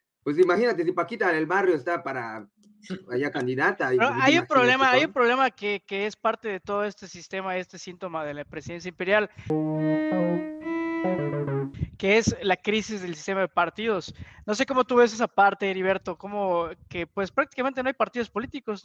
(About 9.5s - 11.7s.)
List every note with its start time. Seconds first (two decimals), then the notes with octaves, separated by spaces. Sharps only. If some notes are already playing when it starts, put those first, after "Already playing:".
Already playing: D#3
9.77 D#4
10.12 F#3
10.19 F3
10.63 E4
11.04 F#3
11.18 D3
11.32 D3
11.47 C#3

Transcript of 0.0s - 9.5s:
pues imagínate, si Paquita del barrio está para candidata. Pues, hay un problema, hay un problema que, que, es parte de todo este sistema, este síntoma de la presidencia imperial,